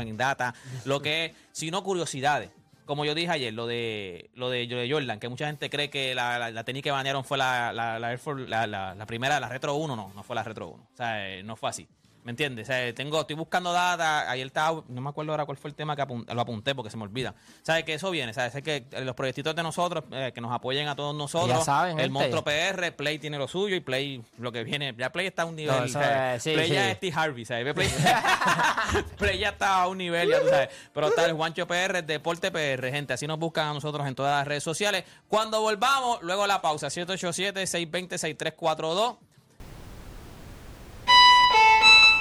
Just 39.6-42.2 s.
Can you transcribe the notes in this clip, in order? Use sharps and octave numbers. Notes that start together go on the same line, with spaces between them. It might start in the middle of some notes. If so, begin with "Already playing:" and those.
B5
A4
E6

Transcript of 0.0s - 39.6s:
en data, lo que es, sino curiosidades. Como yo dije ayer, lo de lo de, de Jordan, que mucha gente cree que la, la, la tenis que banearon fue la, la, la, Air Force- la primera, la Retro 1, no, no fue la Retro 1. O sea, eh, no fue así. ¿Me entiendes? O sea, tengo, estoy buscando data. Ayer estaba, no me acuerdo ahora cuál fue el tema que lo apunté porque se me olvida. ¿Sabes que eso viene? ¿Sabes que eh, los proyectitos de nosotros, eh, que nos apoyen a todos nosotros? Ya saben, el monstruo PR, Play tiene lo suyo y Play lo que viene. Ya Play está a un nivel. No, eso ¿sabes? es- sí, Play ya es Steve Harvey, ¿sabes? Play, Play ya está a un nivel, ya tú sabes. Pero está el Juancho PR, Deporte PR, gente. Así nos buscan a nosotros en todas las redes sociales. Cuando volvamos, luego la pausa, 787-620-6342.